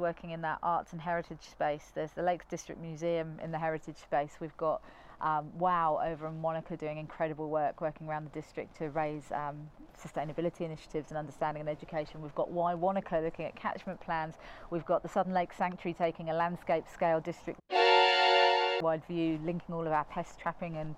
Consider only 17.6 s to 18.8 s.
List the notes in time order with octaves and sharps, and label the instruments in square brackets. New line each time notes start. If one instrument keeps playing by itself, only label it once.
[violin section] F#4 A#4 C#5 F5 F#5 A5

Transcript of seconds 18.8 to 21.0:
wide view, linking all of our pest trapping and